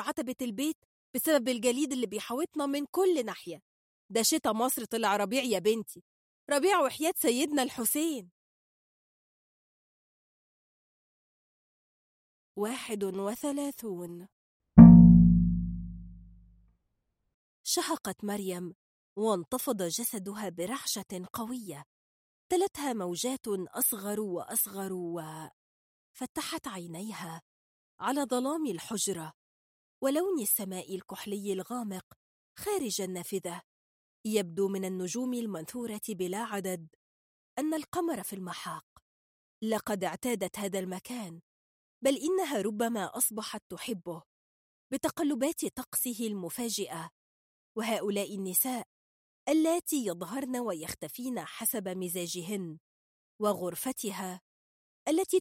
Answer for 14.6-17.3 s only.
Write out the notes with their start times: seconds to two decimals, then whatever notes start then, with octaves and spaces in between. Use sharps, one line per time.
14.78 G#1 F3 A#3